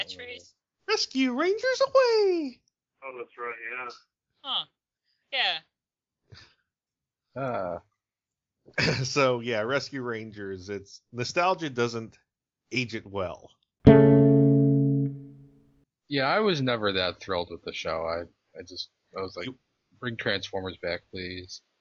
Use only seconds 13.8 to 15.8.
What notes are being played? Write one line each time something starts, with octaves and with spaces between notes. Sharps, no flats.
C#3 A3